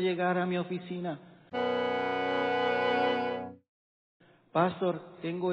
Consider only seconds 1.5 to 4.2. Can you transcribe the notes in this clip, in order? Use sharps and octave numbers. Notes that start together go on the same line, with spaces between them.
F#2 B2 B3 C#4 B4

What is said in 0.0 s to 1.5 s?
llegar a mi oficina.